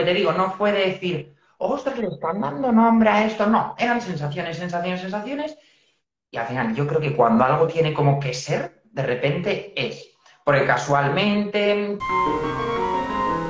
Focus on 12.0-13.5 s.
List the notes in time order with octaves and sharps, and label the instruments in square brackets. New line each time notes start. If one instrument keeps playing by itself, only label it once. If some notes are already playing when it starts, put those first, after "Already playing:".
Already playing: [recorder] C6
[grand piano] F#3
D#3
[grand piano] C3 [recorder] C#6
[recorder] C#6
[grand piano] A#3
[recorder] C#6
[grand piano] F#3 [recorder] B5
[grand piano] C4 [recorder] A#5
[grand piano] G#3
E3